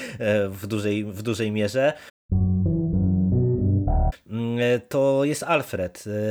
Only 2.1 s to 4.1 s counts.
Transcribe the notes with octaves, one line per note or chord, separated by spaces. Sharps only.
F#2
E3
F#2
B2
G2
D1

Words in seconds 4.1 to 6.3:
Mm, to jest Alfred